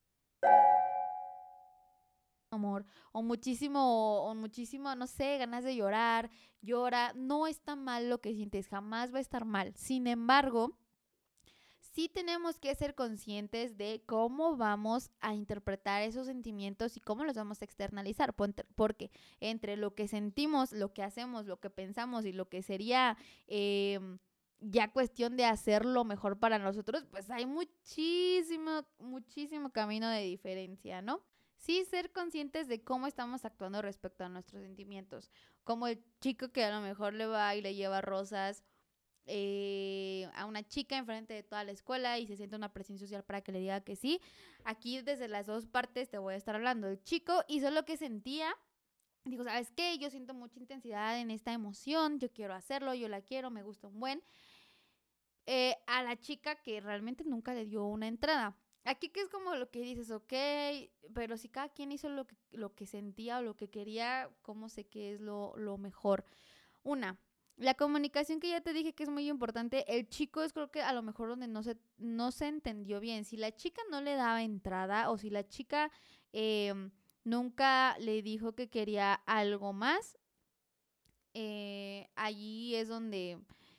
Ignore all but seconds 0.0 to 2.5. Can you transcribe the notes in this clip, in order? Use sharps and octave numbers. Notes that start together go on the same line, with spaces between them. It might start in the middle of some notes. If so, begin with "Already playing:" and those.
C#5 F5 F#5 G#5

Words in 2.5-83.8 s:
amor o muchísimo, o muchísimo, no sé, ganas de llorar, llora, no está mal lo que sientes, jamás va a estar mal. Sin embargo, sí tenemos que ser conscientes de cómo vamos a interpretar esos sentimientos y cómo los vamos a externalizar, porque entre lo que sentimos, lo que hacemos, lo que pensamos y lo que sería... Eh, ya cuestión de hacer lo mejor para nosotros, pues hay muchísimo, muchísimo camino de diferencia, ¿no? Sí, ser conscientes de cómo estamos actuando respecto a nuestros sentimientos. Como el chico que a lo mejor le va y le lleva rosas eh, a una chica enfrente de toda la escuela y se siente una presión social para que le diga que sí. Aquí desde las dos partes te voy a estar hablando. El chico hizo lo que sentía. Dijo, ¿sabes qué? Yo siento mucha intensidad en esta emoción, yo quiero hacerlo, yo la quiero, me gusta un buen. Eh, a la chica que realmente nunca le dio una entrada. Aquí que es como lo que dices, ok, pero si cada quien hizo lo que, lo que sentía o lo que quería, ¿cómo sé que es lo, lo mejor? Una, la comunicación que ya te dije que es muy importante, el chico es creo que a lo mejor donde no se, no se entendió bien. Si la chica no le daba entrada o si la chica em, nunca le dijo que quería algo más, eh, allí es donde